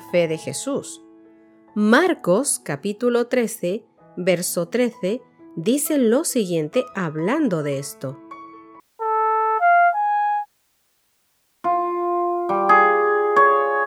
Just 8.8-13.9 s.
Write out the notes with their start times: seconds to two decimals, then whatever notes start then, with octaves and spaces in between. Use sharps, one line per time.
9.01 A4
9.60 F5
9.95 G#5
11.64 F4
12.49 G3
12.69 G#4
13.36 C#5